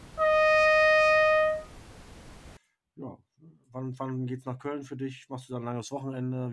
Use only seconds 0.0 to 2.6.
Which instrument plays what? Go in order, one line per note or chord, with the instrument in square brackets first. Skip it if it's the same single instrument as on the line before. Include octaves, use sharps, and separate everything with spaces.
[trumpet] D#5